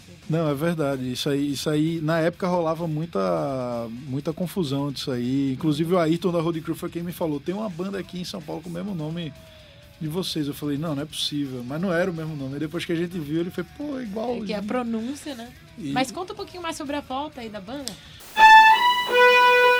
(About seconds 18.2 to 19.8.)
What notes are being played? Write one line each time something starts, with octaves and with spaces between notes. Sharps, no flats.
A5
B5
B4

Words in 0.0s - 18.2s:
assim. Não, é verdade. Isso aí, isso aí, na época rolava muita, muita confusão disso aí. Inclusive o Ayrton da Road Crew foi quem me falou: tem uma banda aqui em São Paulo com o mesmo nome de vocês. Eu falei: não, não é possível. Mas não era o mesmo nome. Aí depois que a gente viu, ele foi: pô, igual. É que é a pronúncia, né? E- Mas conta um pouquinho mais sobre a volta aí da banda.